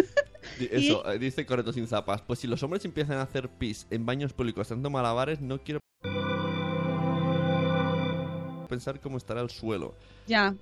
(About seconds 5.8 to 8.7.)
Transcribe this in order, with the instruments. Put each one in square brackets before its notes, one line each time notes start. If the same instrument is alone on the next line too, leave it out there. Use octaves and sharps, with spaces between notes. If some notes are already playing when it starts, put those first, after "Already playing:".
[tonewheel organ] G2 B4 D6 [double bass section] C#3 E3 C4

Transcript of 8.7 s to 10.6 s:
pensar cómo estará el suelo. Ya.